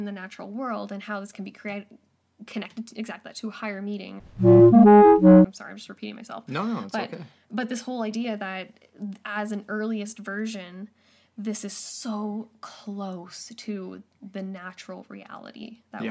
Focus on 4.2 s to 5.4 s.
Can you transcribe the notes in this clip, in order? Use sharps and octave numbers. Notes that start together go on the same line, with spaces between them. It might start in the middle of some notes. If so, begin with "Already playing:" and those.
A#2 F#3
F4
G#3 A#3
G#4
E4
F#3 D#4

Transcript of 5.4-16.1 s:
I'm sorry, I'm just repeating myself. No, no, it's but okay. but this whole idea that as an earliest version, this is so close to the natural reality that Yeah.